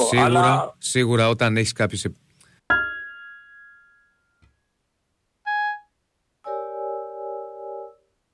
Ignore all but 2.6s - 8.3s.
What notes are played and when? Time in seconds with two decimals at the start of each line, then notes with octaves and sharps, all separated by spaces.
2.70 F6 G#6
5.47 G#5
6.44 G4 A#4 C#5 D5 G#5 E6